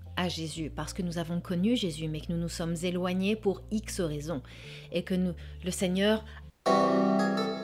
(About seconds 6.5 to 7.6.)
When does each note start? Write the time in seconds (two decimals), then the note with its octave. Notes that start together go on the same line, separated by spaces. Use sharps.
6.66 C3 E3 G3 F#4
7.19 G#4
7.37 A4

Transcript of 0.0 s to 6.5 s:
à Jésus, parce que nous avons connu Jésus, mais que nous nous sommes éloignés pour X raisons, et que nous, le Seigneur